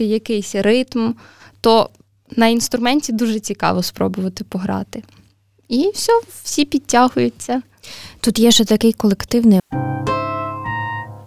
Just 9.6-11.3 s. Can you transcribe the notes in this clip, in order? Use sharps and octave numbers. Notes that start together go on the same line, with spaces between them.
C#2 G#2 C3 G5
D4 C5 E5
A2 A#5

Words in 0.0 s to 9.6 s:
якийсь ритм, то на інструменті дуже цікаво спробувати пограти. І все, всі підтягуються. Тут є ще такий колективний